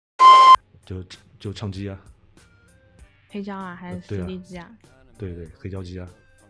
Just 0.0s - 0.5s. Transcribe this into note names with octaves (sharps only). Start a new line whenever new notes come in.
C6